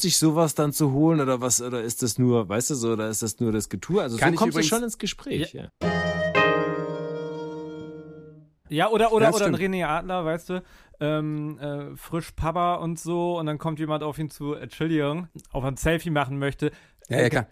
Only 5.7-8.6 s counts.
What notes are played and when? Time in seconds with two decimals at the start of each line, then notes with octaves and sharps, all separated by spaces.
5.81 F2 E3 C4 F4 G#4 D#5
6.35 D#3 D4 G#4 A#4 C5 D#5